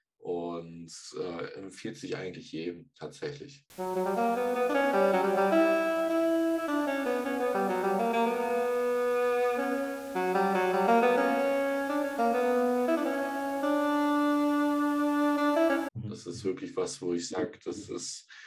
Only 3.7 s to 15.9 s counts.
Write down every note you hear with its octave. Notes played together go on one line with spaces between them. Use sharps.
F#3
F#3
G3
A#3
B3
B3
D4
C#4
G3
F#3
G3
G3
E4
E4
E4
D4
C#4
B3
C#4
B3
G3
F#3
G3
A#3
A#3
B3
C#4
F#3
G3
F#3
G3
A#3
B3
C#4
D4
C#4
A#3
B3
E4
D4
C#4
D4
D4
E4
C#4